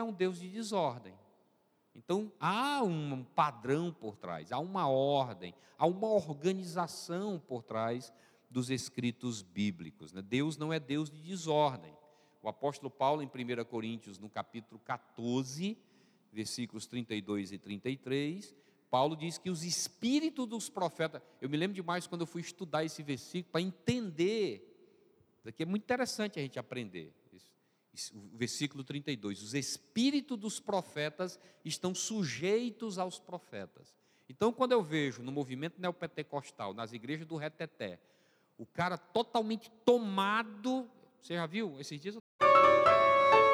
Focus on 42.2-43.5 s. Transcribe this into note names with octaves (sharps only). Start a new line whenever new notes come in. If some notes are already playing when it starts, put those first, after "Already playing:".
C#5 D5 D6
E6
D5 D6
C#5 E5 E6
A4 A5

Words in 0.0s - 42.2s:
um Deus de desordem. Então, há um padrão por trás, há uma ordem, há uma organização por trás dos escritos bíblicos. Né? Deus não é Deus de desordem. O apóstolo Paulo, em 1 Coríntios, no capítulo 14, versículos 32 e 33, Paulo diz que os espíritos dos profetas. Eu me lembro demais quando eu fui estudar esse versículo para entender. Isso aqui é muito interessante a gente aprender. o versículo 32. Os espíritos dos profetas estão sujeitos aos profetas. Então, quando eu vejo no movimento neopentecostal, nas igrejas do Reteté, o cara totalmente tomado, Você já viu? Esses dias eu